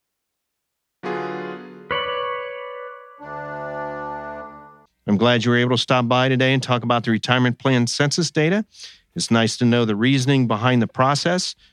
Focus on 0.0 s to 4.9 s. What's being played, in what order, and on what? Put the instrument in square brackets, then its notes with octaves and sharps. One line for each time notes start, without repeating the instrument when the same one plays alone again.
[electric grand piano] D3 F#3 B3 F4 G#4
[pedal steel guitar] B4 C#5 D5 B5
[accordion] D2 D4